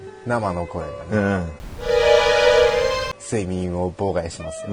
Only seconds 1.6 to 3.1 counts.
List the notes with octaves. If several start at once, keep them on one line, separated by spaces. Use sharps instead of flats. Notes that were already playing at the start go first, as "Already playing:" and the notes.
A#4 B4 D5 D#5 G#5
C5 C6